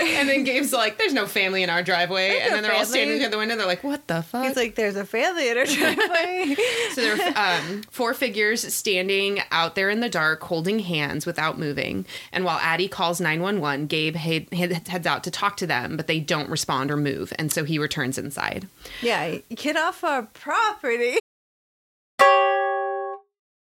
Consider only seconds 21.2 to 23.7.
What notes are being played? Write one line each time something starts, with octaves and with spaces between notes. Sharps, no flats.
G4 C#5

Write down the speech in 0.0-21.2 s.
And then Gabe's like, "There's no family in our driveway," and no then they're all standing family. at the window. They're like, "What the fuck?" He's like, there's a family in our driveway. So there are um, four figures standing out there in the dark, holding hands without moving. And while Addie calls 911, Gabe head, head, heads out to talk to them, but they don't respond or move. And so he returns inside. yeah, get off our property.